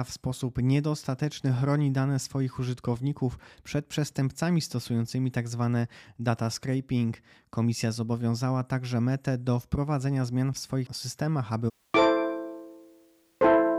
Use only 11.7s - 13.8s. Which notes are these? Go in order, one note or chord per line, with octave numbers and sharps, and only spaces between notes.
E4 A4 C5 D6
E4 A4 C5